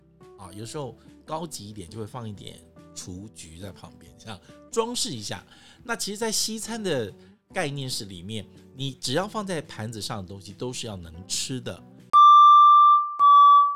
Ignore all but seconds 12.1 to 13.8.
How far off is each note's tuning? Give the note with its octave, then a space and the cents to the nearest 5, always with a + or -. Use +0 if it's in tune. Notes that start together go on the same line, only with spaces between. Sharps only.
D6 +5
D6 -35